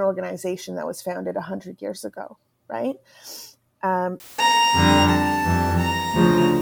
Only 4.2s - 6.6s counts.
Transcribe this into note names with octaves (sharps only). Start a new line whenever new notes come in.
A#5
F2 D3 G3
A5
F2 E3 G3
A#5
D2 C#3 F3